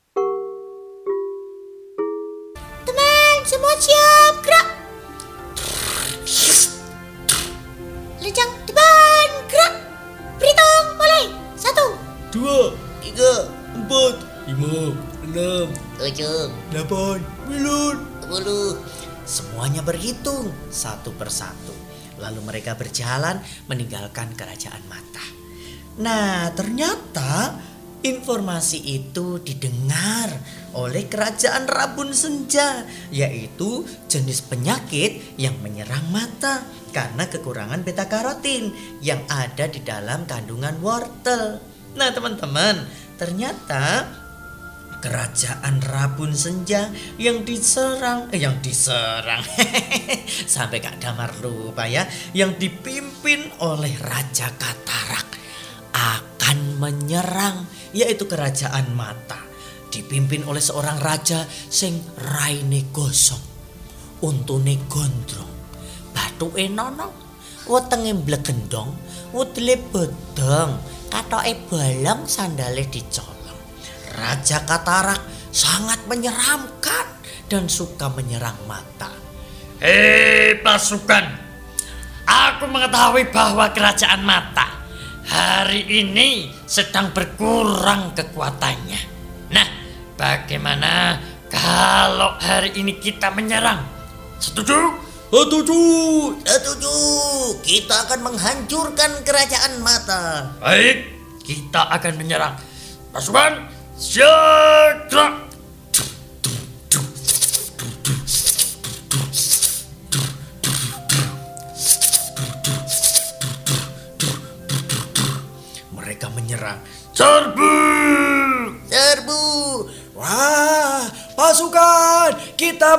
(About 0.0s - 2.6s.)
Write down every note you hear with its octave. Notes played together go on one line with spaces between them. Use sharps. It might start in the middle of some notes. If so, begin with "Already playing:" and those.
G4 A#4 F#5 C#6
F4 G4
E4 G#4